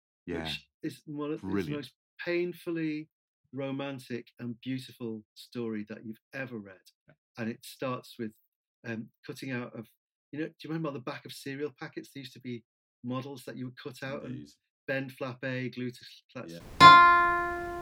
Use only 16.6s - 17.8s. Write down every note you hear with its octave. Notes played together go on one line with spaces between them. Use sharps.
F4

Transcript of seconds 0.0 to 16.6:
yeah, which is one of the most painfully romantic and beautiful story that you've ever read. And it starts with um, cutting out of, you know, do you remember on the back of cereal packets, there used to be models that you would cut out and bend flap A, glue to flat Yeah.